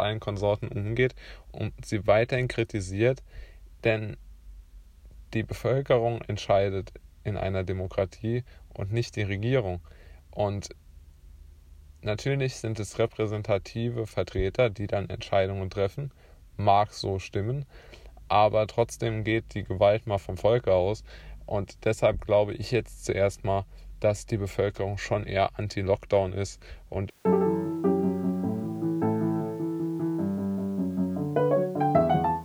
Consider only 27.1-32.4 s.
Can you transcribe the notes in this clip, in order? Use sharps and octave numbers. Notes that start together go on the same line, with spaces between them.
F#2 A4
G4
E3 A4
E3
F#2 G4
F#2
F#2
A2
E3
E3
A2 A4
E3
E3
E3
E3
E3
G2
G2
G2
F#2
F#2
D3
D3 B4
F#3 C#5
D3
G5
E2 E5
E2 F#5
A5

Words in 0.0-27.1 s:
allen Konsorten umgeht und sie weiterhin kritisiert, denn die Bevölkerung entscheidet in einer Demokratie und nicht die Regierung. Und Natürlich sind es repräsentative Vertreter, die dann Entscheidungen treffen, mag so stimmen, aber trotzdem geht die Gewalt mal vom Volke aus. Und deshalb glaube ich jetzt zuerst mal, dass die Bevölkerung schon eher anti-Lockdown ist und